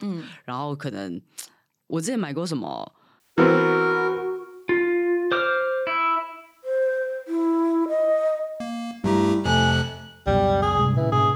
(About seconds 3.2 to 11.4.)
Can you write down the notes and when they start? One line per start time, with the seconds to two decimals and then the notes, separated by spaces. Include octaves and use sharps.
3.38 E3 B3 C4 F#4 A#4
4.69 F4
5.32 C5 D6 F6
5.87 E4
6.64 C5
7.28 E4
7.88 D#5
8.60 A#3
9.04 G2 G3 A3 E4 G4 A#5
9.45 F2 C3 F3 A3 G#5 F#6
10.27 C#2 F#2 B2 G3
10.62 G#4
10.79 G2 C3 G#3
10.97 A#2 C#3 E3
11.12 G#2 B2 D4 G#4